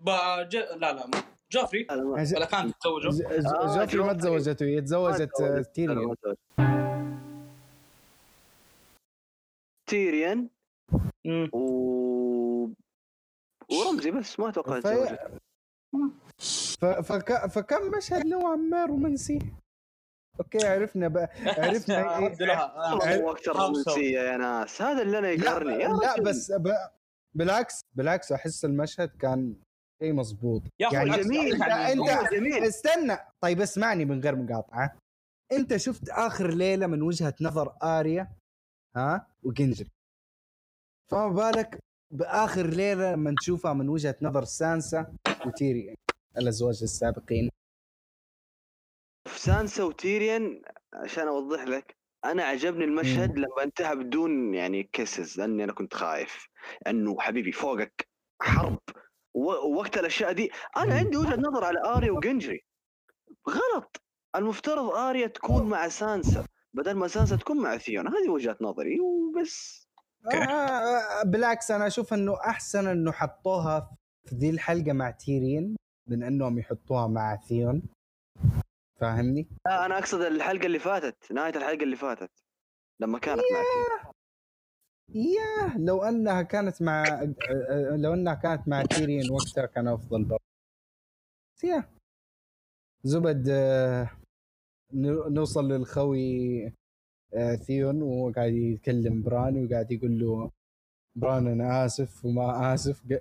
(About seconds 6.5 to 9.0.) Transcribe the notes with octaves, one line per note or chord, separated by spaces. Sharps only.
C3 D4 G#5